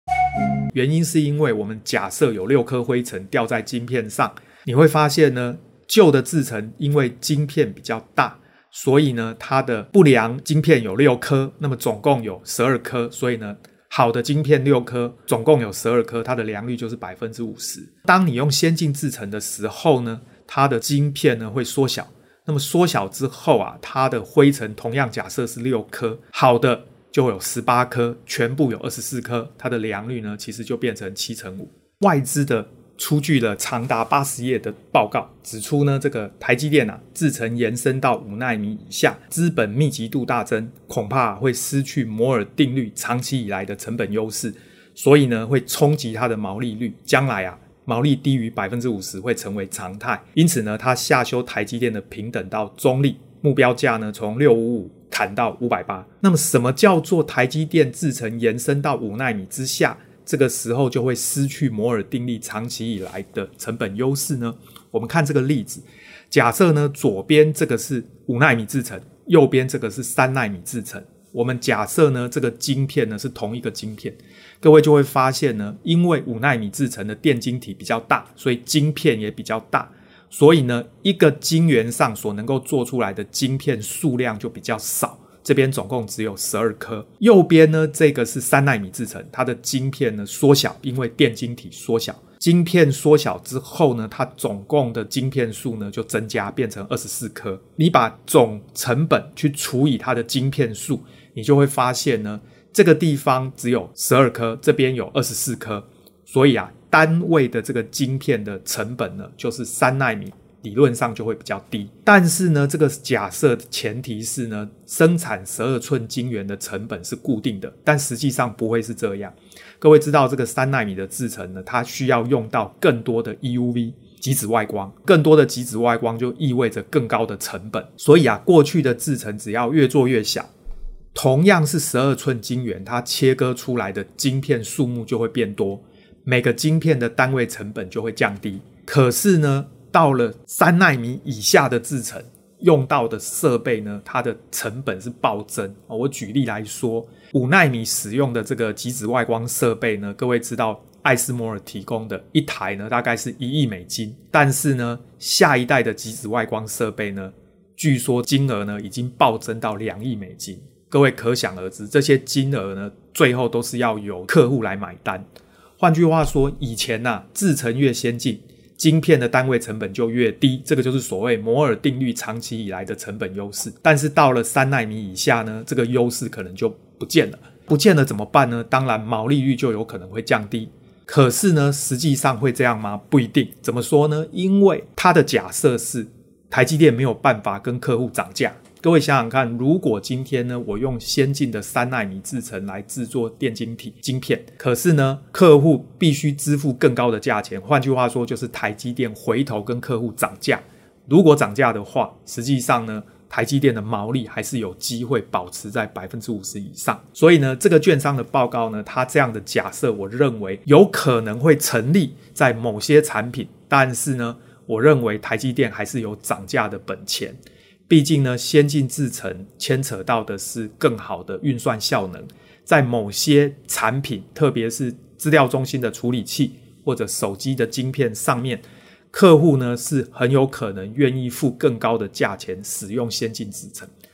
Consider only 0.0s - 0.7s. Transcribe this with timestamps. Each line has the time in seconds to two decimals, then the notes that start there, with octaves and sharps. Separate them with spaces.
0.07 C#2 F#5
0.34 C#3 G#3 C4 F5